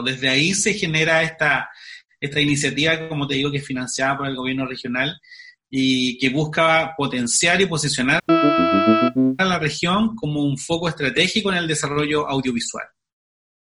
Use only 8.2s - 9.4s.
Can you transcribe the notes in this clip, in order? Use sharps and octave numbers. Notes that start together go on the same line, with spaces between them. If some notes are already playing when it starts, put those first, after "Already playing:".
E3 E4
D3
F2
G2
A2
B2
C3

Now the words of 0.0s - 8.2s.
desde ahí se genera esta, esta iniciativa, como te digo, que es financiada por el gobierno regional y que busca potenciar y posicionar